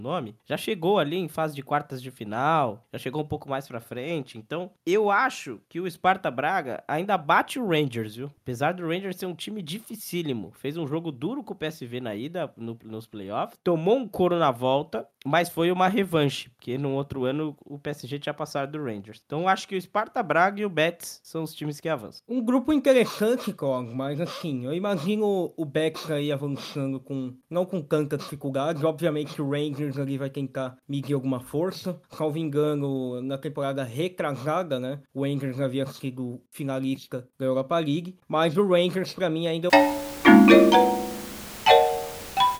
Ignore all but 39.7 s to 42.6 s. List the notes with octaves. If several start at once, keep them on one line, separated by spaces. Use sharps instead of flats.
D4 C#5 E5 G5 A5
G#3 A#3 C4 C#4 D#4 F4
E4 F4 A#4 C#5 D#5
B4 F#5 A#5
A#4 C#5 D#5 F#5 G5 A5
G5 B5